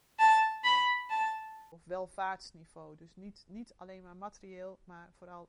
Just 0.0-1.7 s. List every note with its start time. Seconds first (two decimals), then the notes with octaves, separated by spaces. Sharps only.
0.19 A5
0.64 B5
1.10 A5